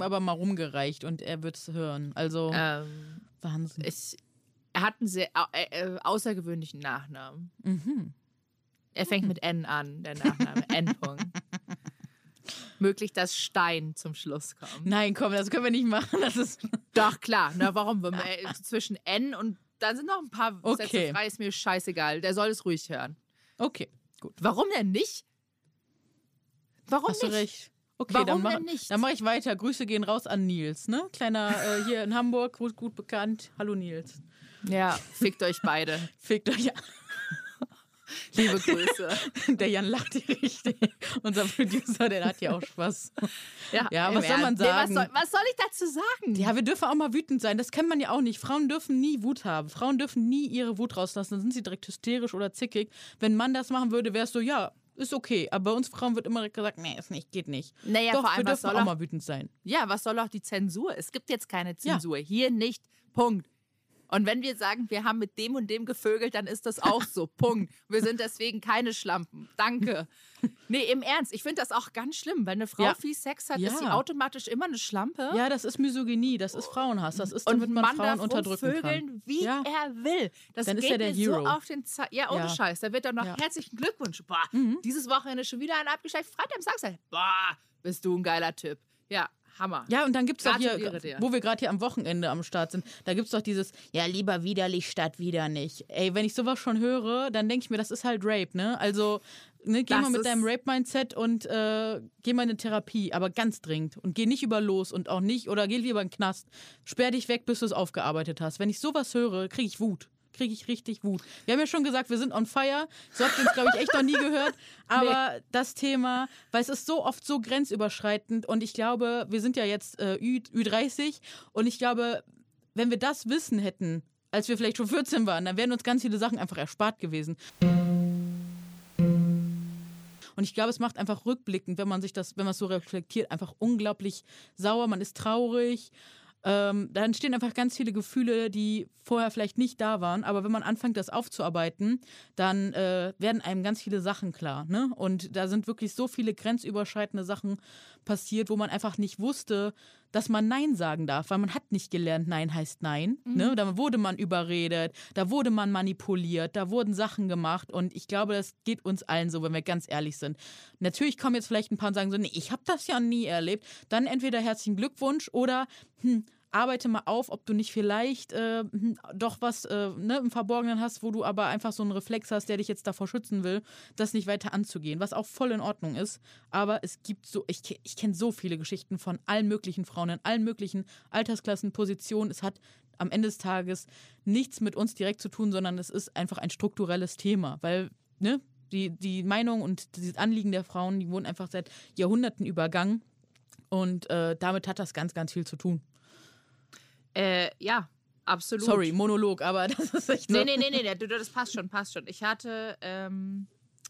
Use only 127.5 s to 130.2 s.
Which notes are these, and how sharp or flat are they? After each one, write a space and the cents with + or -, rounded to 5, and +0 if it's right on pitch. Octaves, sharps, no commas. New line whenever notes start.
F3 +5
F3 -35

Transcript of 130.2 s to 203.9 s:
Und ich glaube, es macht einfach rückblickend, wenn man sich das, wenn man es so reflektiert, einfach unglaublich sauer. Man ist traurig. Ähm, da entstehen einfach ganz viele Gefühle, die vorher vielleicht nicht da waren. Aber wenn man anfängt, das aufzuarbeiten, dann äh, werden einem ganz viele Sachen klar. Ne? Und da sind wirklich so viele grenzüberschreitende Sachen passiert, wo man einfach nicht wusste, dass man Nein sagen darf, weil man hat nicht gelernt, Nein heißt Nein. Mhm. Ne? Da wurde man überredet, da wurde man manipuliert, da wurden Sachen gemacht und ich glaube, das geht uns allen so, wenn wir ganz ehrlich sind. Natürlich kommen jetzt vielleicht ein paar und sagen so, nee, ich habe das ja nie erlebt. Dann entweder herzlichen Glückwunsch oder hm, arbeite mal auf, ob du nicht vielleicht äh, hm, doch was äh, ne, im Verborgenen hast, wo du aber einfach so einen Reflex hast, der dich jetzt davor schützen will, das nicht weiter anzugehen, was auch voll in Ordnung ist. Aber es gibt so, ich, ich kenne so viele Geschichten von allen möglichen Frauen in allen möglichen Altersklassen, Positionen. Es hat am Ende des Tages nichts mit uns direkt zu tun, sondern es ist einfach ein strukturelles Thema, weil, ne, die, die Meinung und das Anliegen der Frauen, die wurden einfach seit Jahrhunderten übergangen. Und äh, damit hat das ganz, ganz viel zu tun. Äh, ja, absolut. Sorry, Monolog, aber das ist echt so. Nee, nee, nee, nee, das passt schon, passt schon. Ich hatte, ähm,